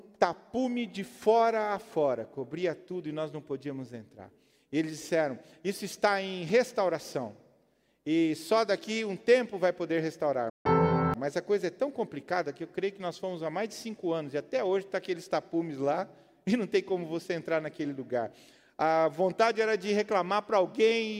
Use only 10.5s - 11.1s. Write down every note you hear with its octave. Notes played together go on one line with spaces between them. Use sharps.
F1 E2 C3 A4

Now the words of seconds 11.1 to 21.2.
Mas a coisa é tão complicada que eu creio que nós fomos há mais de cinco anos e até hoje está aqueles tapumes lá e não tem como você entrar naquele lugar. A vontade era de reclamar para alguém